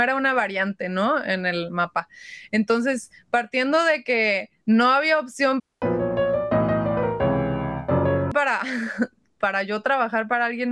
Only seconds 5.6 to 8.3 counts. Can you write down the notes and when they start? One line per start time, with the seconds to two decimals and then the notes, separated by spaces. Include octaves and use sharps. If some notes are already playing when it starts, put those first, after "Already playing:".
5.82 B1 A#2 F3 B4
6.00 C#5
6.17 C#5
6.33 D5
6.51 B1 A2 E3 D#5
6.69 D#5
6.85 D5
6.97 B4
7.03 A#4
7.20 C#2 C3 E3 C#5
7.88 F#1 F#2 C#3 F3 D5
8.05 C#5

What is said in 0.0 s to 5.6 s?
era una variante, ¿no? En el mapa. Entonces, partiendo de que no había opción